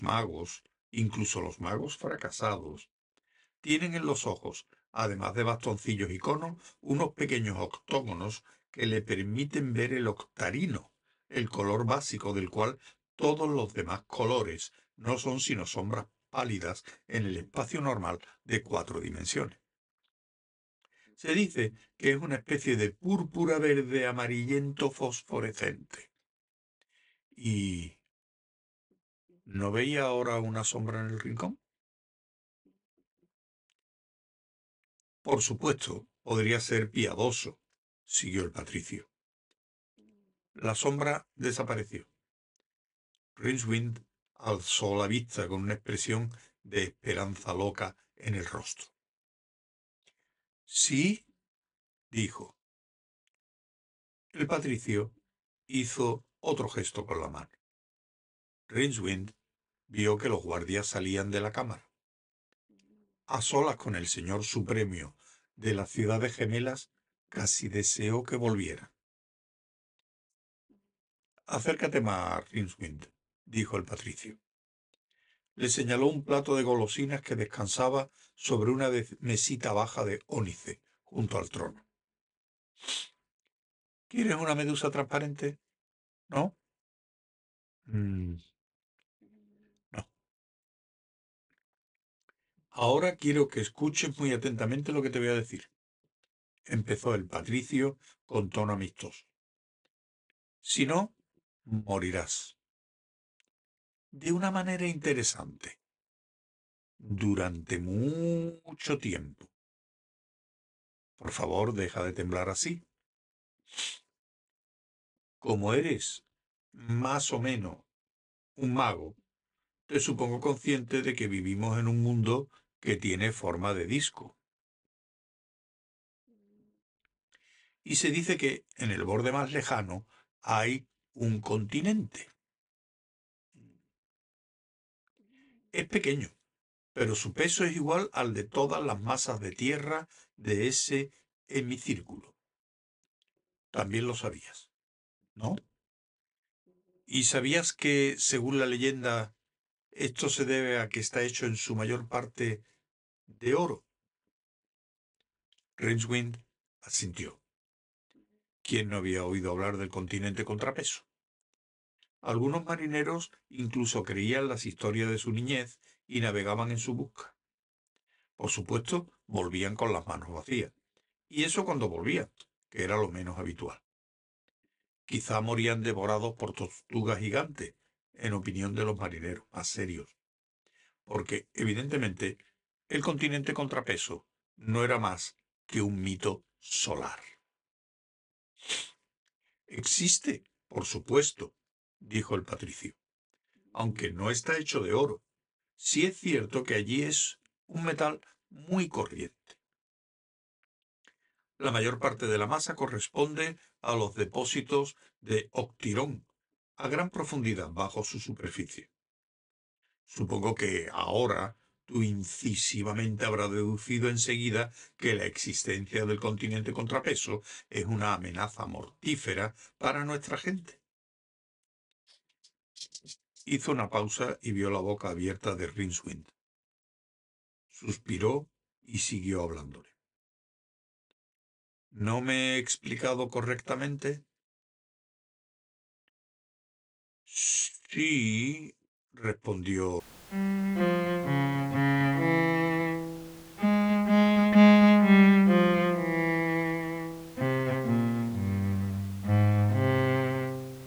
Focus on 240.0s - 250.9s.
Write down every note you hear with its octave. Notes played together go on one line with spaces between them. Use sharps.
G3
F3
C#3
C#3
E3
G#3
G#3
G#3
G3
F3
E3
C3
A#2
G2
G#2
C3